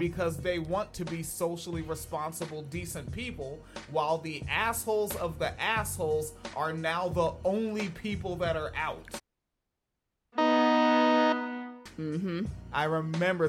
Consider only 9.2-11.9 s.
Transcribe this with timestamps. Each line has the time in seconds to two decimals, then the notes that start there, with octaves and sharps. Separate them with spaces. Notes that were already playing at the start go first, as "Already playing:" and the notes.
10.38 B3 D#4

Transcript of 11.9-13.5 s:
Mm-hmm. I remember